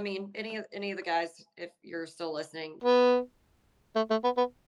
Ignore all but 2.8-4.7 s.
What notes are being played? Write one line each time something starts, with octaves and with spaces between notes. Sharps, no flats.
B3
A3
A3
B3
B3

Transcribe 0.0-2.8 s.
mean, any of any of the guys, if you're still listening,